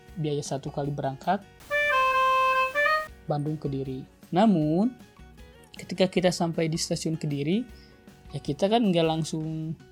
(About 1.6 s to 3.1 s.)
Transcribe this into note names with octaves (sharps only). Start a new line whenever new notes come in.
D5
C5
C5
C5
D5
D#5